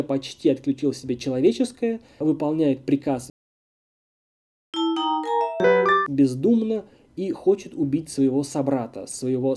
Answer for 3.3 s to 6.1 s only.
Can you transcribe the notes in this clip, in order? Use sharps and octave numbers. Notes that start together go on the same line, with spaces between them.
E4 A5
D#4 G5 A#5
A#4 G#5 A#5
E5
F#3 G4 B4
D6 A6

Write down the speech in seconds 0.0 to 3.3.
почти отключил в себе человеческое, выполняет приказ